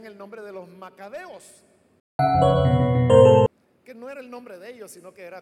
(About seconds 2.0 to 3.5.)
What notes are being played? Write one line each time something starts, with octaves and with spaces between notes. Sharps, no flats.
C#3 E5 F#5
F2
B4 C#5
F2
B2
B2
B2
G#2 A#4 C5
A4